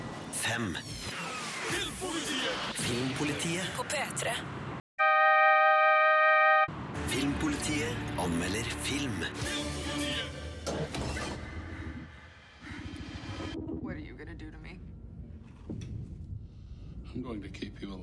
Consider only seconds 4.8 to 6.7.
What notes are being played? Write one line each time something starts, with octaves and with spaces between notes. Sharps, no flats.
D#5 G5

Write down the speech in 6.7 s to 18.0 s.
Filmpolitiet anmelder film. What are you gonna do to me? I'm going to keep you alive.